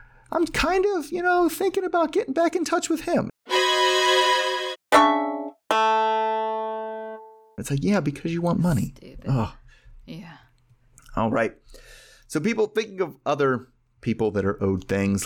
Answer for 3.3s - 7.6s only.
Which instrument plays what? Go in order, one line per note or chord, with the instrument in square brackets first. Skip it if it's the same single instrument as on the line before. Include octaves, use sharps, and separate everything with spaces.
[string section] F#4 C5 D#5 B5 G#6
[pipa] C#3 D4 E5 C#6
A3